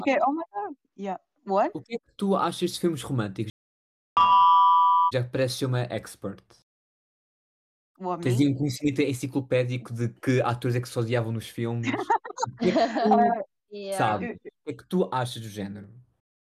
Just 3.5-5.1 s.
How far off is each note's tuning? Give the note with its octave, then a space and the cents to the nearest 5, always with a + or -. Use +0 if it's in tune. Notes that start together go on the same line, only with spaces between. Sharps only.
B5 +0 D6 -10